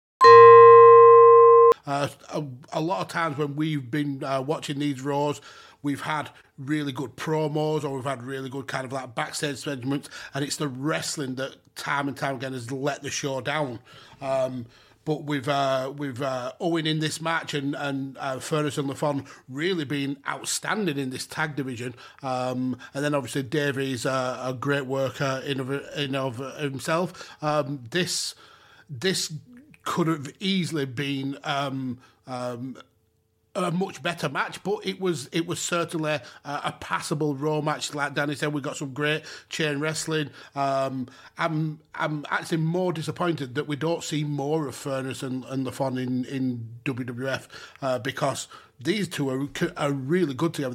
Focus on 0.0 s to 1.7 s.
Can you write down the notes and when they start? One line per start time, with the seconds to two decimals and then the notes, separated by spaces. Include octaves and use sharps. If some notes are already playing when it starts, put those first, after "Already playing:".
0.21 A#4 C6